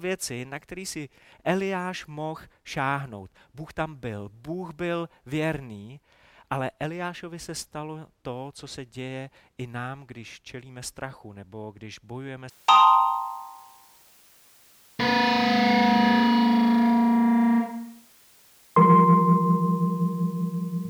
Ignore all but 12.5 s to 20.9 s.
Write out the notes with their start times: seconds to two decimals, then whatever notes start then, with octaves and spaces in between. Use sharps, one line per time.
12.68 G5 A5 A#5 C6 D#6
15.00 A#3 B4
18.76 E3 F3 G3 A#4 C6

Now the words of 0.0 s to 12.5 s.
věci, na které si Eliáš mohl šáhnout. Bůh tam byl, Bůh byl věrný, ale Eliášovi se stalo to, co se děje i nám, když čelíme strachu nebo když bojujeme